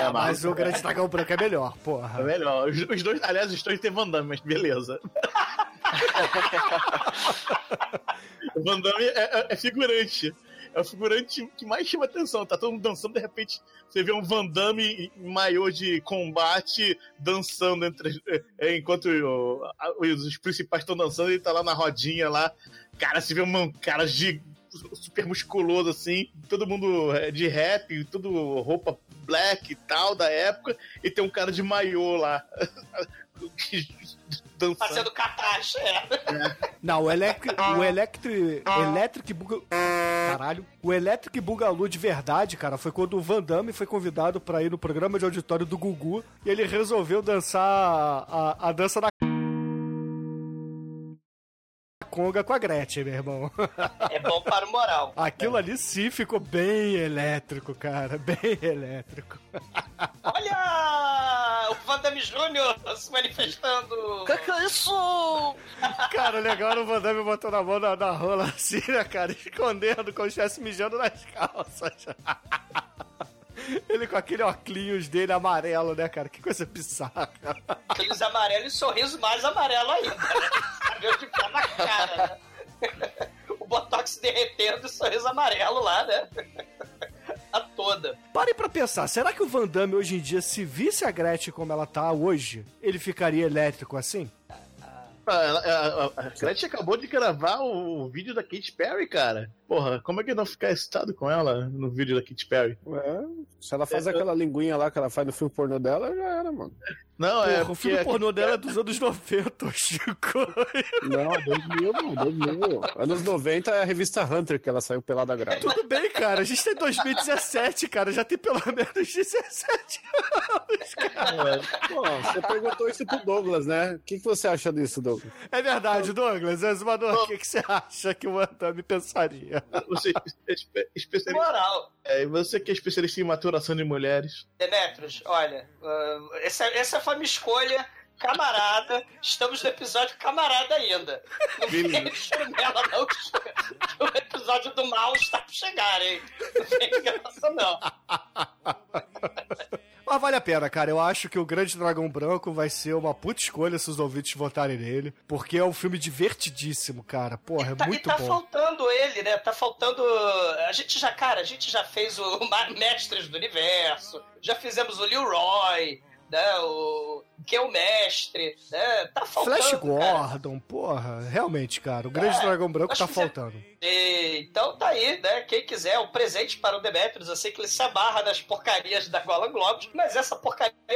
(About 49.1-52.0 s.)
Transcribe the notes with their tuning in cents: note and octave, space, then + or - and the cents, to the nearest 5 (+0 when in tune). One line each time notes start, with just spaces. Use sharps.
D#3 +15 A#3 +30